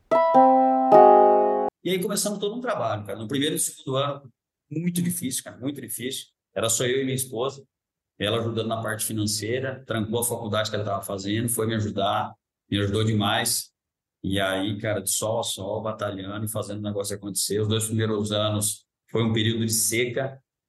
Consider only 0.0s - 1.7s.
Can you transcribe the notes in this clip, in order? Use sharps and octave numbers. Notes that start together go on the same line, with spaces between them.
E5 B5
C4
G#3 F#4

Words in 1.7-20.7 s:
E aí começamos todo um trabalho, cara. No primeiro e segundo ano, muito difícil, cara, muito difícil. Era só eu e minha esposa. Ela ajudando na parte financeira, trancou a faculdade que ela estava fazendo, foi me ajudar, me ajudou demais. E aí, cara, de sol a sol, batalhando e fazendo o negócio acontecer. Os dois primeiros anos foi um período de seca,